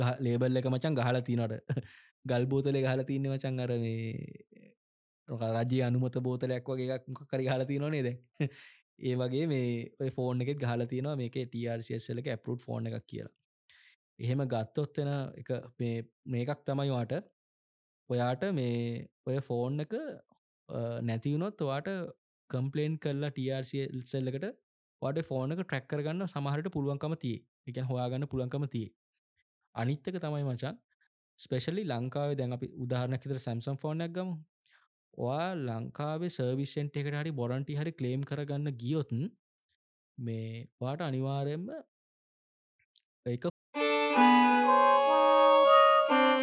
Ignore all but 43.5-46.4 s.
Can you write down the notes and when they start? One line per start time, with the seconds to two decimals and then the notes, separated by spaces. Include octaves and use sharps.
43.75 D4 A4
44.14 B3 G#4 B4
44.66 C5 C#5
45.07 D#4
45.66 D#5 F6
46.08 C4 D4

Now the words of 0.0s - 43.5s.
ලේබල් එක මචන් ගහල තිනට ගල් බෝතලේ ගහල තින්න මචන් අර මේ රජය අනුමත බෝතලයක් වගේ එකක් මොක කරි හල තින නේද? ඒ වගේ මේ ෆෝන් එකෙත් ගහල තිනවා මේක TRCSL එක ඇපරුට් ෆෝන් එකක් කියලා. එහෙම ගත්තොත්වෙන එක මේකක් තමයි වාට ඔයාට මේ ඔය ෆෝන් එක නැතිවුණොත් ඔයාට කම්පලේන් කරලා TRCල්සල්ලකට වඩ ෆෝනක ට්‍රැක්කර ගන්න සමහට පුළුවන්කම තිය එක හොයාගන්න පුළන්කම තිය අනිත්තක තමයි මචන් ස්පෙශලි ලංකාවේ දැන් අපි උදාහරණකිතර සැම්සම් ෆෝනයක් ගම. ඔයා ලංකාවේ සර්විසෙන්ට එකට හරි බොරන්ටි හරි කලේම් කරගන්න ගියොතුන් මේ වාට අනිවාරයෙන්ම ඒක